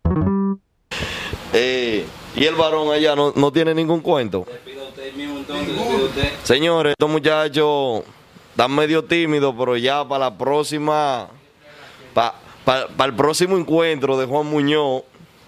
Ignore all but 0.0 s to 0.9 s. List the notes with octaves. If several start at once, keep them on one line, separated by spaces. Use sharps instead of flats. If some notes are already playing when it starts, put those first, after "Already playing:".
E2
F#3
D#3
F#2
G3